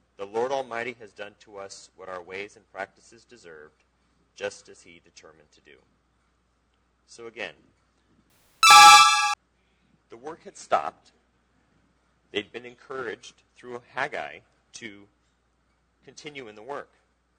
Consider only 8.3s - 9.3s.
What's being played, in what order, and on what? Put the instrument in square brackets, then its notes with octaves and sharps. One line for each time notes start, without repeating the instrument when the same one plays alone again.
[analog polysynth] E6
D6
G#5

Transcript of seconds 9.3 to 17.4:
the work had stopped. They'd been encouraged through Haggai to continue in the work.